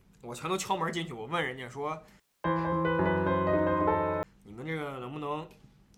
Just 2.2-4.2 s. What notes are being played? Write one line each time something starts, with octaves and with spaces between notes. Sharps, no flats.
E3 C5
C5
E3
B4
F#2
B4
F#2 C5
D#5
D#4
C5
D#4
A4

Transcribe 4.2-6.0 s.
你们这个能不能